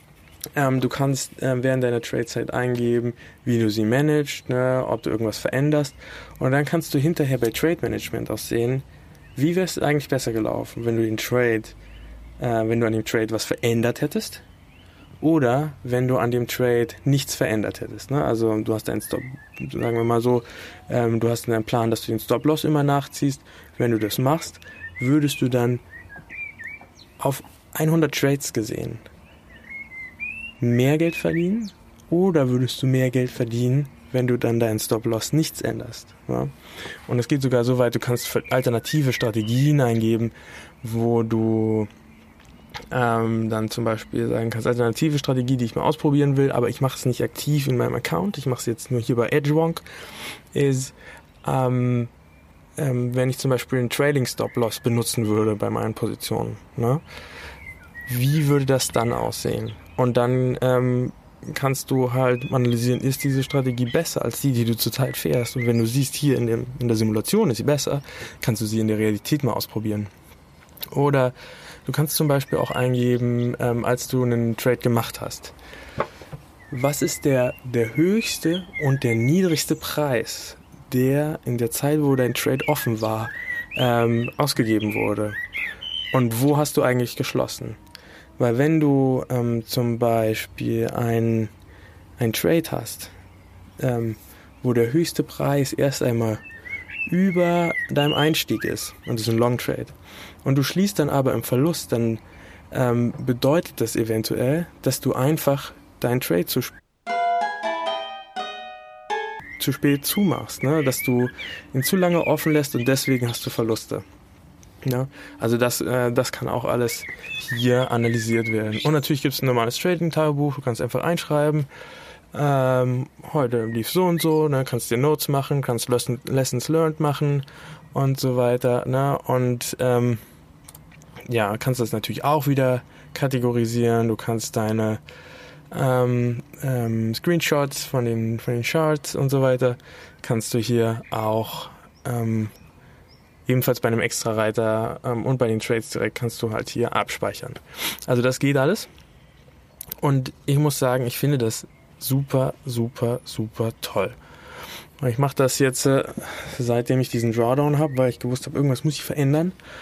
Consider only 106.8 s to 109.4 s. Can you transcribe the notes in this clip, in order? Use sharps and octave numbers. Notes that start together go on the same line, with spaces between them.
B4 F5
G#5
E4 A5 B5
D#5 G5
D#5 F#5
A4 G#5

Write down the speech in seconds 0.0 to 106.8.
ähm, du kannst äh, während deiner Trade-Zeit eingeben, wie du sie managst, ne, ob du irgendwas veränderst. Und dann kannst du hinterher bei Trade Management auch sehen, wie wäre es eigentlich besser gelaufen, wenn du den Trade, äh, wenn du an dem Trade was verändert hättest oder wenn du an dem Trade nichts verändert hättest. Ne? Also du hast einen Stop, sagen wir mal so, ähm, du hast einen Plan, dass du den Stop-Loss immer nachziehst. Wenn du das machst, würdest du dann auf 100 Trades gesehen mehr Geld verdienen oder würdest du mehr Geld verdienen, wenn du dann deinen Stop-Loss nichts änderst. Ja? Und es geht sogar so weit, du kannst alternative Strategien eingeben, wo du ähm, dann zum Beispiel sagen kannst, alternative Strategie, die ich mal ausprobieren will, aber ich mache es nicht aktiv in meinem Account, ich mache es jetzt nur hier bei EdgeWonk, ist, ähm, ähm, wenn ich zum Beispiel einen Trading Stop-Loss benutzen würde bei meinen Positionen. Ne? Wie würde das dann aussehen? Und dann ähm, kannst du halt analysieren, ist diese Strategie besser als die, die du zurzeit fährst. Und wenn du siehst, hier in, dem, in der Simulation ist sie besser, kannst du sie in der Realität mal ausprobieren. Oder du kannst zum Beispiel auch eingeben, ähm, als du einen Trade gemacht hast. Was ist der, der höchste und der niedrigste Preis, der in der Zeit, wo dein Trade offen war, ähm, ausgegeben wurde? Und wo hast du eigentlich geschlossen? Weil wenn du ähm, zum Beispiel ein, ein Trade hast, ähm, wo der höchste Preis erst einmal über deinem Einstieg ist, und das ist ein Long Trade, und du schließt dann aber im Verlust, dann ähm, bedeutet das eventuell, dass du einfach deinen Trade zu,